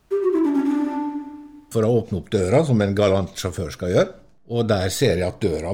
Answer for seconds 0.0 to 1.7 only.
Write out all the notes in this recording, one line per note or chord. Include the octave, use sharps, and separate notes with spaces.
G4
F#4
E4
D4
C#4
D4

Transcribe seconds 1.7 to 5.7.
for å åpne opp døra, som en galant sjåfør skal gjøre. Og der ser jeg at døra